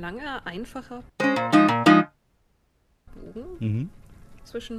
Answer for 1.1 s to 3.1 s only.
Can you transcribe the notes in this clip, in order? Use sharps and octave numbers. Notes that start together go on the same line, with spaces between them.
G#3 C#4 C5
A#2
F3 G#3 D#4
A#2
F3 G#3 D#4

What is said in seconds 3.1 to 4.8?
Bogen Mhm. zwischen